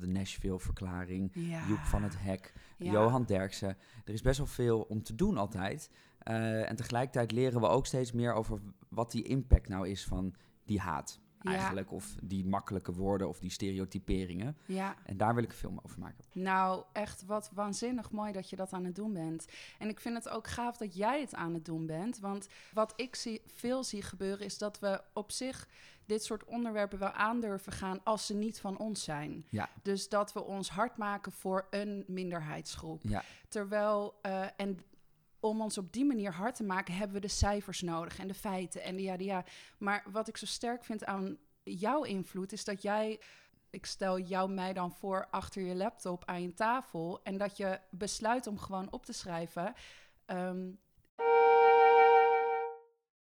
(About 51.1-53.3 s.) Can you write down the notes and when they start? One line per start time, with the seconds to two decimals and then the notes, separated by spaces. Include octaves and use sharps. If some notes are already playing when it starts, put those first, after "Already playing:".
51.22 A#4 G5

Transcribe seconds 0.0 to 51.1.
de Nashville-verklaring, ja. Joep van het Hek, Ja. Johan Derksen. Er is best wel veel om te doen altijd. Eh, en tegelijkertijd leren we ook steeds meer over wat die impact nou is van die haat. Ja. Eigenlijk, of die makkelijke woorden of die stereotyperingen. Ja, En daar wil ik een film over maken. nou echt wat waanzinnig mooi dat je dat aan het doen bent. En ik vind het ook gaaf dat jij het aan het doen bent. Want wat ik zie, veel zie gebeuren is dat we op zich dit soort onderwerpen wel aandurven gaan als ze niet van ons zijn. Ja, Dus dat we ons hard maken voor een minderheidsgroep. ja, Terwijl, eh, en om ons op die manier hard te maken, hebben we de cijfers nodig en de feiten en de ja, de ja. Maar wat ik zo sterk vind aan jouw invloed, is dat jij, ik stel jou mij dan voor achter je laptop aan je tafel en dat je besluit om gewoon op te schrijven, ehm,